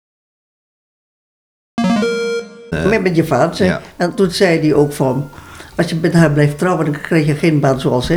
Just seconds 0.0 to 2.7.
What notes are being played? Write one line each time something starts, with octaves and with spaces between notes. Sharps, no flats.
A#3
F#3
A#3
G#3
A#4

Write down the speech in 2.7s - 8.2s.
eh, met, met Javaanse. ja. En toen zei hij ook van... Als je met haar blijft trouwen, dan krijg je geen baan zoals hem.